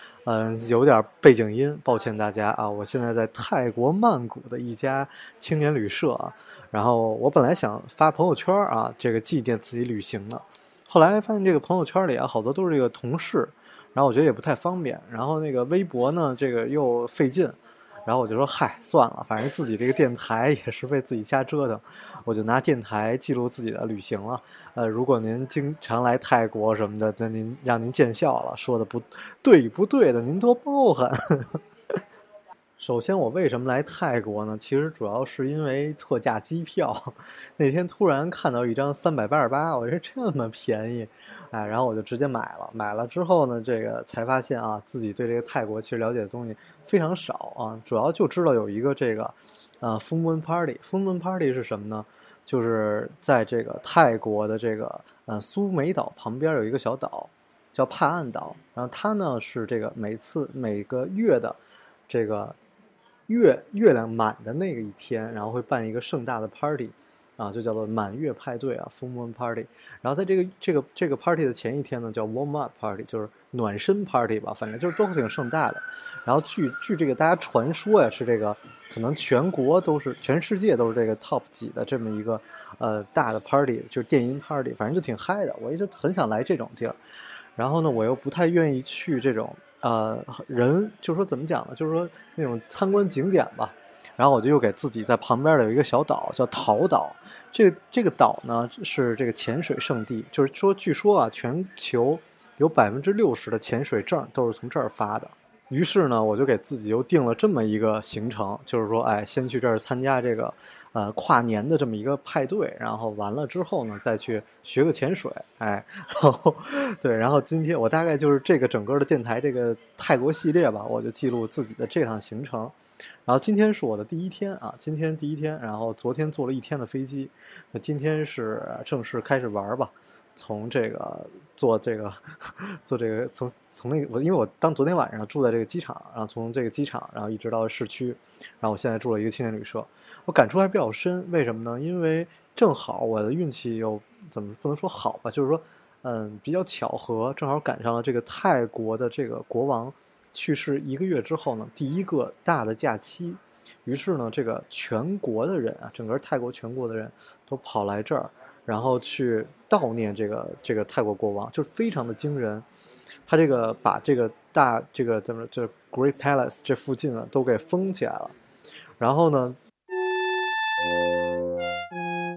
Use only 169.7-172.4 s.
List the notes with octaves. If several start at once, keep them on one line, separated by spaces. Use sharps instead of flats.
F#4 A5
F2 C5
F5
F3 G#5